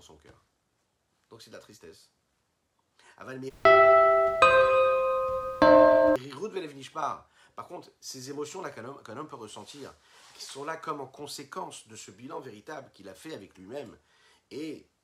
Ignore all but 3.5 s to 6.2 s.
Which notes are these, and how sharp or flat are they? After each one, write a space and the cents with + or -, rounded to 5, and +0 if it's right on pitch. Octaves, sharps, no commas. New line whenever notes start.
G4 -5 E5 +0
C5 +0 D#6 +0
D#4 -40 C5 +30 E5 -15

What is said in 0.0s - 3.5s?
son cœur. Donc c'est de la tristesse.